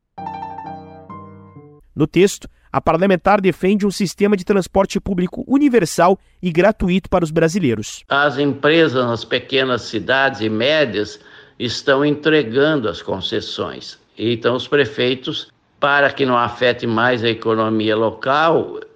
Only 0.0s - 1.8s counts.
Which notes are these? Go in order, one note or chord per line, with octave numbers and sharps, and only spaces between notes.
F#2 D#3 G5 A5
G5
A5
G5
A5
F#2 D#3 G5
G2 D#3 C6
D3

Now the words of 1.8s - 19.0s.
No texto, a parlamentar defende um sistema de transporte público universal e gratuito para os brasileiros. As empresas nas pequenas cidades e médias estão entregando as concessões. Então, os prefeitos, para que não afete mais a economia local,